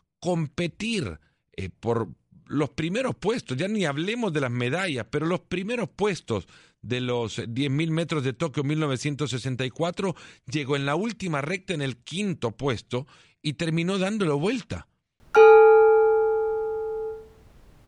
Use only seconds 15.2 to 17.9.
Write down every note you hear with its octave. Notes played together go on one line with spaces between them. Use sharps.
A4 G#5 F6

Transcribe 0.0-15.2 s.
competir eh, por los primeros puestos, ya ni hablemos de las medallas, pero los primeros puestos de los 10.000 metros de Tokio 1964 llegó en la última recta en el quinto puesto y terminó dándolo vuelta.